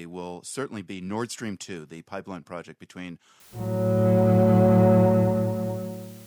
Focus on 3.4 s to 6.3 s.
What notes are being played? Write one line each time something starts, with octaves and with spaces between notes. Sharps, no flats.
A2 F#3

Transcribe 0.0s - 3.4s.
will certainly be Nord Stream 2, the pipeline project between